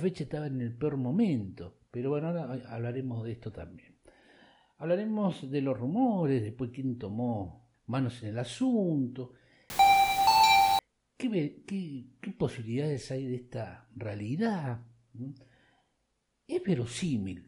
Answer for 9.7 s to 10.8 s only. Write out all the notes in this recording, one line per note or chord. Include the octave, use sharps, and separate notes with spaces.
G5
A5
G5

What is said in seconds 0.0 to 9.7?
fecha estaba en el peor momento, pero bueno, ahora hablaremos de esto también. Hablaremos de los rumores, después quién tomó manos en el asunto,